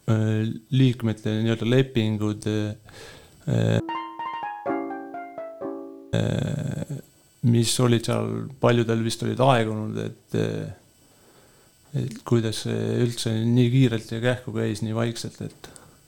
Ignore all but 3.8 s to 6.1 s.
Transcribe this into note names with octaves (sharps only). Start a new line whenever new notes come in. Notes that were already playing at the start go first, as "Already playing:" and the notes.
Already playing: E4
A#5
C6
A#5
C6
A#5
G#5
C#4 E4 G4 C#5 F5
G5
F5
E5
C#4 E4 G4 C#5